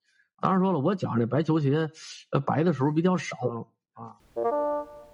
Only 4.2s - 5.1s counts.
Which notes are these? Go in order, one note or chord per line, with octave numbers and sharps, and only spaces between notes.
A#2
A#3
D4